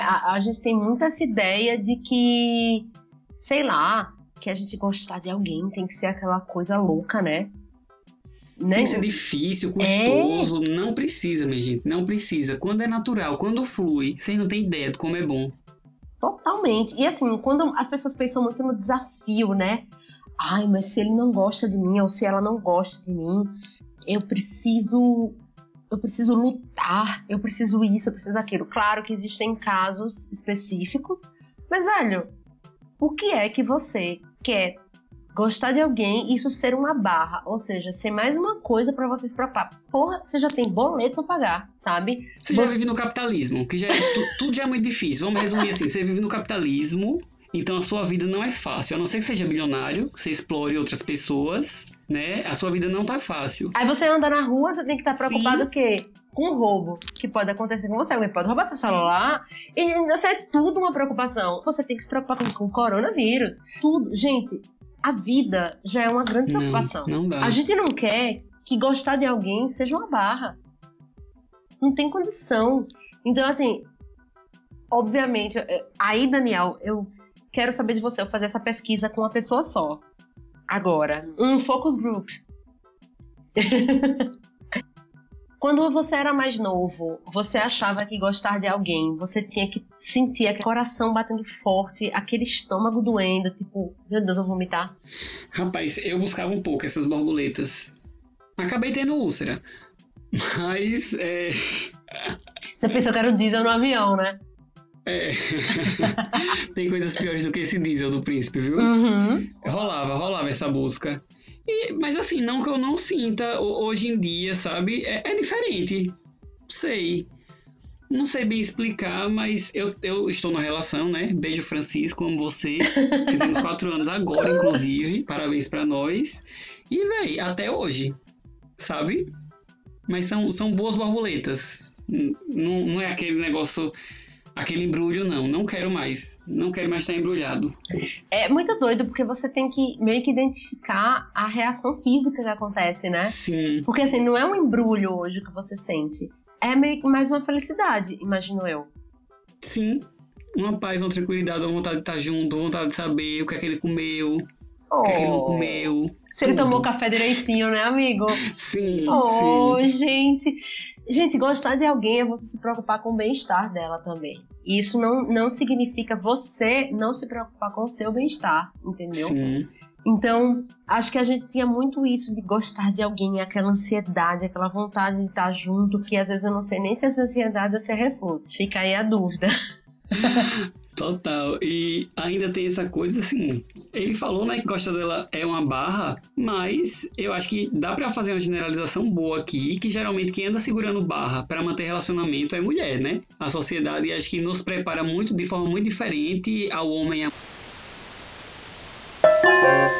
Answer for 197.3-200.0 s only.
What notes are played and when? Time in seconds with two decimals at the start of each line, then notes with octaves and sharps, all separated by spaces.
199.24 D#5 E5
199.44 F4 F#4 G#5 C6 A6
199.62 C#3 F4 C5 C#5 G5